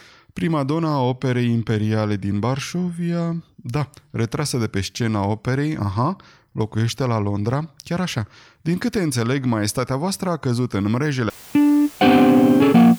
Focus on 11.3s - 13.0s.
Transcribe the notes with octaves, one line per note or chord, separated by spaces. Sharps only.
D4
B3 C4 D4 G4 C5 F#5
C#4 G#4 A4
F3 A#3 F#5